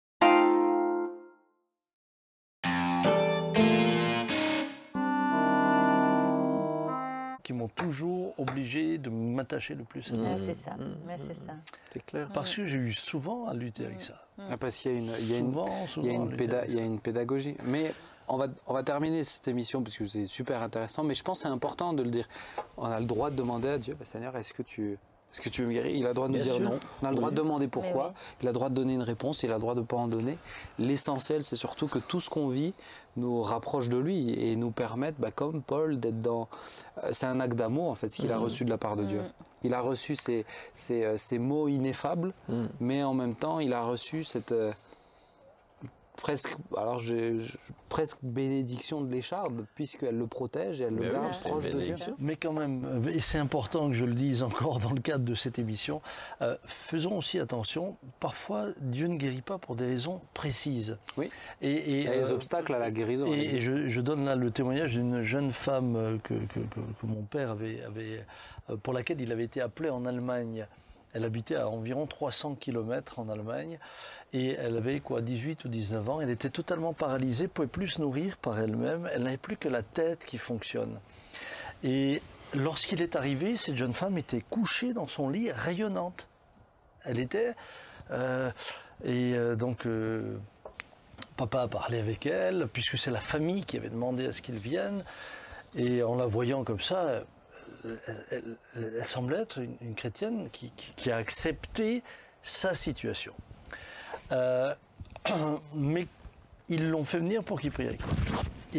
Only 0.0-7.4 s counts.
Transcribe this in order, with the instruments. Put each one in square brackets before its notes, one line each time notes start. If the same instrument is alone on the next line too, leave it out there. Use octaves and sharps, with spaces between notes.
[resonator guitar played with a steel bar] A3 D#4 F4 C5 F5 G5
[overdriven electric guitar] F2
[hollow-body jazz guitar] E2 G3 A4 [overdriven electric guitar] D5
[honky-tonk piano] A3 [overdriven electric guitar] A#3 F4
[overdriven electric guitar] C#4 D#4
[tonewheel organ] G3 C4 [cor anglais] D4
[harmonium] D#3 E4
[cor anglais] C4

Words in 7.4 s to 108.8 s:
qui m'ont toujours obligé de m'attacher le plus à Dieu. Ouais, c'est ça. Ouais, c'est ça. C'est clair. Parce que j'ai eu souvent à lutter avec ça. Ah, parce qu'il y a une, il y a une, Souvent, il y a souvent, une les péda- textes. il y a une pédagogie. Mais on va, on va terminer cette émission parce que c'est super intéressant. Mais je pense que c'est important de le dire. On a le droit de demander à Dieu, bah, Seigneur, est-ce que tu, est-ce que tu veux me guérir? Il a le droit de nous dire sûr. non. On a le droit de demander pourquoi. oui. Il a le droit de donner une réponse. Il a le droit de pas en donner. L'essentiel, c'est surtout que tout ce qu'on vit nous rapproche de lui et nous permette, bah, comme Paul, d'être dans. euh, C'est un acte d'amour en fait, ce qu'il a reçu de la part de Dieu. Il a reçu ces, ces, euh, ces mots ineffables, Mm. mais en même temps, il a reçu cette euh, presque, alors je- presque bénédiction de l'écharde, puisqu'elle le protège et elle le Mais garde proche de Dieu. Mais quand même, euh, et c'est important que je le dise encore dans le cadre de cette émission, euh, faisons aussi attention, parfois Dieu ne guérit pas pour des raisons précises. Oui. Et, et, Il y a les euh, obstacles à la guérison. Et, et je, je donne là le témoignage d'une jeune femme que, que, que, que mon père avait, avait pour laquelle il avait été appelé en Allemagne. Elle habitait à environ 300 km en Allemagne et elle avait quoi 18 ou 19 ans. Elle était totalement paralysée, pouvait plus se nourrir par elle-même. Elle n'avait plus que la tête qui fonctionne. Et lorsqu'il est arrivé, cette jeune femme était couchée dans son lit, rayonnante. Elle était euh, et euh, donc euh, papa a parlé avec elle, puisque c'est la famille qui avait demandé à ce qu'il vienne. Et en la voyant comme ça, elle, elle- semblait être une, chrétienne qui, a accepté sa situation. Euh, mais ils l'ont fait venir pour qu'il prie avec elle.